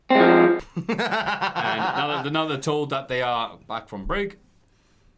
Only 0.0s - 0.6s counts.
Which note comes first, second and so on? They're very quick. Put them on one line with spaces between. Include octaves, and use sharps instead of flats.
C4 G#3 F3